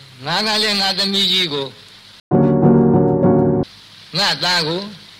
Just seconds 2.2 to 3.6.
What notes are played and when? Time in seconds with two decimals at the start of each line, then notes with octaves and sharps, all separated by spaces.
2.31 D#2 D3 F#3 A#3 C#4
2.62 D#2 D3 F#3 A#3 C#4
2.93 D#2 D3 F#3 A#3 C#4
3.23 D#2 D3 F#3 A#3 C#4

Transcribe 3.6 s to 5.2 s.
ငါသားကို